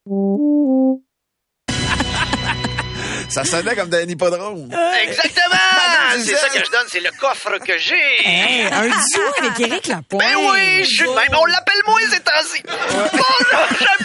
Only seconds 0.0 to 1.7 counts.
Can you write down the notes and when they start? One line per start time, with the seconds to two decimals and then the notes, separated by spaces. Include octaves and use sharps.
0.08 G3
0.37 D4
0.66 C4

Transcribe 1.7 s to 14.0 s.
Ça sonnait comme d'un hippodrome. Exactement! C'est ça que je donne, c'est le coffre que j'ai. Hey, un duo avec Éric Lapointe. Ben oui, je suis de même. On l'appelle moi ces temps-ci. Bonjour, je